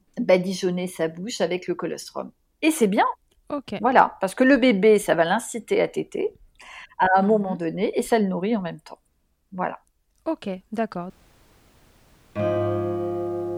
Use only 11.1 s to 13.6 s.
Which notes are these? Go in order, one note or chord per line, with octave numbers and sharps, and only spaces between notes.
G#2 F3